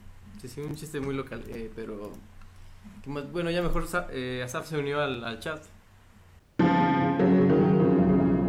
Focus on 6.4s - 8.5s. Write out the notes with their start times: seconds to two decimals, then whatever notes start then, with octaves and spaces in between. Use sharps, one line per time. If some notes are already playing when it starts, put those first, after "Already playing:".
6.59 C#3 F3
6.79 C#3
6.99 C#3
7.19 C#3 F#3
7.39 C#3
7.49 D#3
7.59 F#3
7.80 C#3 F3
7.99 B1
8.09 C#3
8.19 B1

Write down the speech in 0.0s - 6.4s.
Sí, sí, un chiste muy local. eh, pero. Bueno, ya mejor eh, Asaf se unió al, al chat.